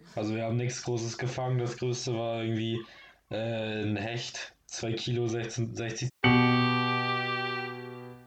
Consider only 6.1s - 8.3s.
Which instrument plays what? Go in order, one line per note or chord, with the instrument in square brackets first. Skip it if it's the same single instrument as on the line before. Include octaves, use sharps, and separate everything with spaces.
[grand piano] B2 C#7 F#7 [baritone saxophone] G4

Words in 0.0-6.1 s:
Also wir haben nichts Großes gefangen. Das größte war irgendwie äh, ein Hecht, 2 Kilo, 16, 60